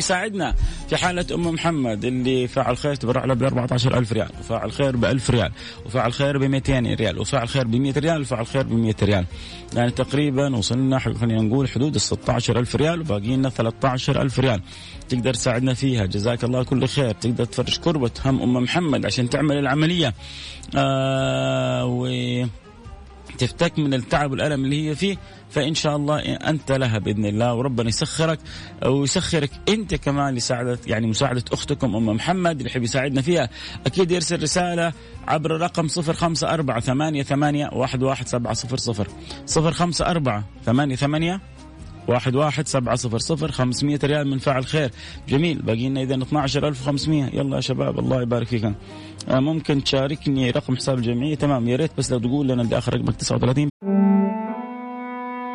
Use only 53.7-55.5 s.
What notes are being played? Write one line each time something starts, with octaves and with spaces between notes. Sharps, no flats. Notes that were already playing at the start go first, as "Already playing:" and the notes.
G3 A3
B3